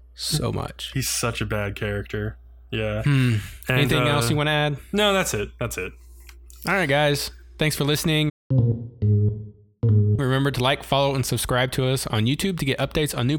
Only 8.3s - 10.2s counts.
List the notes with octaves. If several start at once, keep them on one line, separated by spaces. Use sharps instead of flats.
C3
A#2
G#2
A#2
G#2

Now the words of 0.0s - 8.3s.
so much. He's such a bad character. Yeah. Hmm. And, Anything uh, else you want to add? No, that's it. That's it. All right, guys. Thanks for listening.